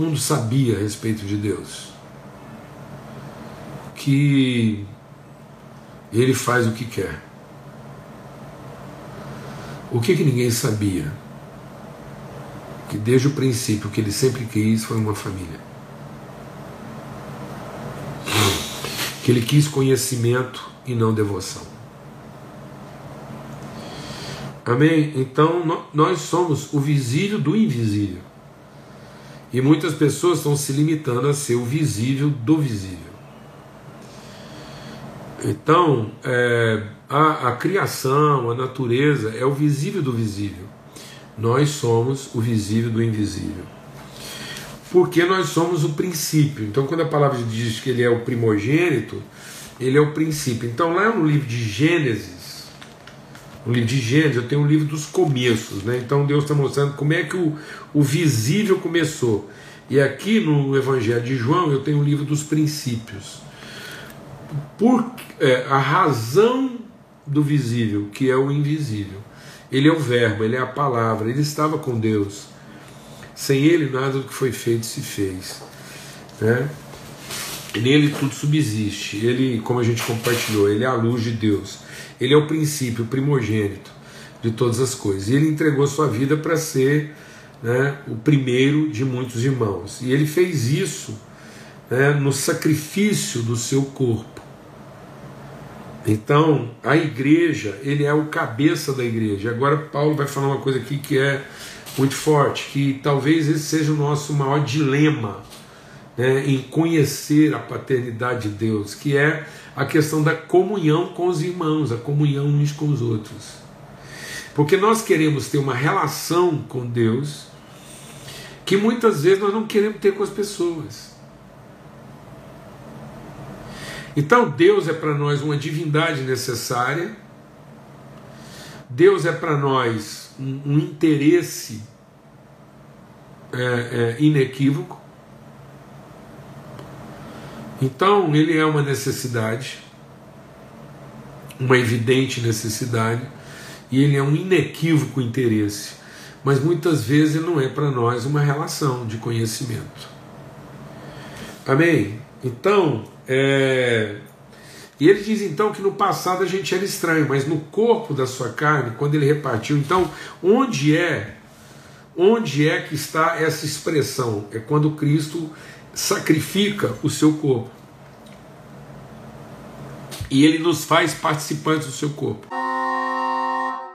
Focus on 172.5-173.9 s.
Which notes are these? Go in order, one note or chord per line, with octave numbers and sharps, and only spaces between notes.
C4 F#4 A#5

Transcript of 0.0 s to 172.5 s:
mundo sabia a respeito de Deus? Que ele faz o que quer. O que que ninguém sabia? Que desde o princípio o que ele sempre quis foi uma família. Que ele quis conhecimento e não devoção. Amém? Então nós somos o visível do invisível. E muitas pessoas estão se limitando a ser o visível do visível. Então, é, a, a criação, a natureza é o visível do visível. Nós somos o visível do invisível. Porque nós somos o princípio. Então, quando a palavra diz que ele é o primogênito, ele é o princípio. Então, lá no livro de Gênesis, no livro de Gênesis, eu tenho um livro dos começos, né? Então Deus está mostrando como é que o, o visível começou. E aqui no Evangelho de João eu tenho o livro dos princípios. Por é, a razão do visível, que é o invisível. Ele é o verbo, ele é a palavra, ele estava com Deus. Sem ele nada do que foi feito se fez. Né? Nele tudo subsiste. Ele, como a gente compartilhou, ele é a luz de Deus. Ele é o princípio, primogênito de todas as coisas. E ele entregou sua vida para ser né, o primeiro de muitos irmãos. E ele fez isso né, no sacrifício do seu corpo. Então, a igreja, ele é o cabeça da igreja. Agora, Paulo vai falar uma coisa aqui que é muito forte, que talvez esse seja o nosso maior dilema né, em conhecer a paternidade de Deus, que é a questão da comunhão com os irmãos, a comunhão uns com os outros. Porque nós queremos ter uma relação com Deus que muitas vezes nós não queremos ter com as pessoas. Então Deus é para nós uma divindade necessária, Deus é para nós um, um interesse é, é, inequívoco, então, ele é uma necessidade, uma evidente necessidade, e ele é um inequívoco interesse. mas muitas vezes não é para nós uma relação de conhecimento. Amém? Então, é... e ele diz então que no passado a gente era estranho, mas no corpo da sua carne, quando ele repartiu, então, onde é Onde é que está essa expressão? É quando Cristo sacrifica o seu corpo. E ele nos faz participantes do seu corpo.